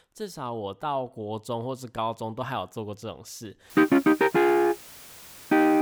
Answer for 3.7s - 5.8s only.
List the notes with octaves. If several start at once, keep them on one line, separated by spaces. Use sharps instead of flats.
D#4 G4
C#4 F4
D#4 G4
G4 A#4
F4 G#4
D#4 G4